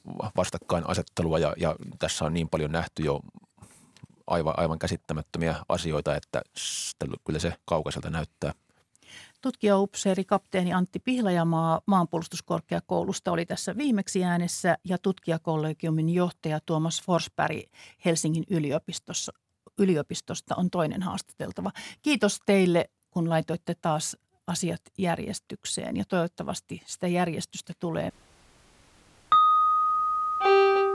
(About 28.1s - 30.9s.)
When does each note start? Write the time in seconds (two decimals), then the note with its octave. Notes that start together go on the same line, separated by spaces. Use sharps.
29.32 D#6
30.41 G4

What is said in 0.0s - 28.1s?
vastakkainasettelua ja, ja tässä on niin paljon nähty jo aivan, aivan käsittämättömiä asioita, että kyllä se kaukaiselta näyttää. Tutkijaupseeri kapteeni Antti Pihlajamaa maanpuolustuskorkeakoulusta oli tässä viimeksi äänessä ja tutkijakollegiumin johtaja Tuomas Forsberg Helsingin yliopistossa, yliopistosta on toinen haastateltava. Kiitos teille kun laitoitte taas asiat järjestykseen ja toivottavasti sitä järjestystä tulee